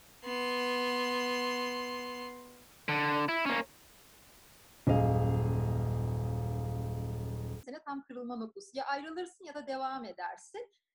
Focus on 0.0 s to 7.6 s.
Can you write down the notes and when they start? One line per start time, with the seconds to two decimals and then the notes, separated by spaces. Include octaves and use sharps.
0.24 B3 C6
2.89 D3
3.29 E4
3.46 A#3 C#4
4.87 D#1 F#2 G#4 D#5 F5